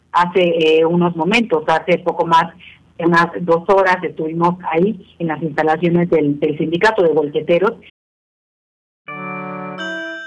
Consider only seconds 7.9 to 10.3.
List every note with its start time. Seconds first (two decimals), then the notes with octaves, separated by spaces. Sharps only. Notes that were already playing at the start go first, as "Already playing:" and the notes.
9.08 D3 F#3 D5
9.78 E4 E6 G6 F#7